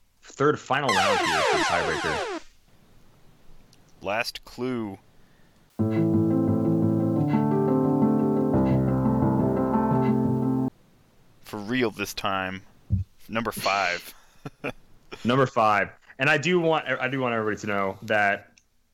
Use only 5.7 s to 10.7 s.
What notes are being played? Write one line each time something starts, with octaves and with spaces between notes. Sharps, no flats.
A2
E3
A2
C4
A2
E3
A2
C4
D3
A3
G4
C4
D3
A3
G4
C4
C2
C3
C4
A3
C2
C3
C4
A3
C3
A3
C3
C4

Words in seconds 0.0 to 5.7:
Third final round here for tiebreaker. Last clue.